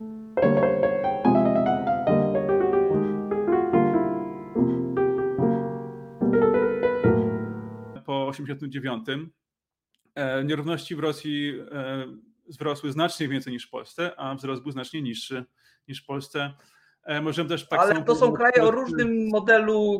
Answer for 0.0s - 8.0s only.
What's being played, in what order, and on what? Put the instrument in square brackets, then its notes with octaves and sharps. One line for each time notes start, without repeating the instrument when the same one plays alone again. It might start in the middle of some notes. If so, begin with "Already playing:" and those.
Already playing: [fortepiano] A3
C5
D3 G3 A#3 C#5
C#5
C5
C#5
G5
C3 F3 G#3 G#5
E5
D#5
E5
F#5
F5
D3 G3 A#3 D#5
C#5
G4
F#4
G4
D#3 G#3
G#4
F4
F#4
D3 G3 A#3 F4
E4
C3 F3 A#3
G4
G4
C#3 F#3 A#3
B2 G3 A#3
A#4
A4
B4
A#4
B4
A2 F#3 A#3 A#4